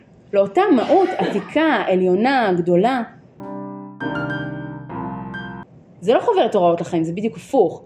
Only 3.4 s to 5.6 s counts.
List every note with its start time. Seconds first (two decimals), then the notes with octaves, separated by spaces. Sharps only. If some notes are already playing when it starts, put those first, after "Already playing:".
Already playing: C3 G3 D4
4.00 C2 C3 D#3 A#3 D4 G6
4.15 F6
4.30 G6
4.89 C2 A#2 F3
5.34 G6